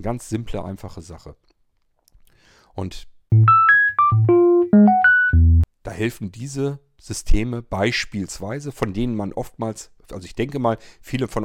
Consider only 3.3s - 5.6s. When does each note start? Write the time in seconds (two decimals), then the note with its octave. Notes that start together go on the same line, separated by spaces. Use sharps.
3.32 A2
3.48 E6
3.69 G#6
3.99 D6
4.12 A2
4.29 F4
4.73 G#3
4.88 F#5
5.04 F#6
5.33 E2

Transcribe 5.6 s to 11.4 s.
da helfen diese Systeme beispielsweise, von denen man oftmals, also ich denke mal, viele von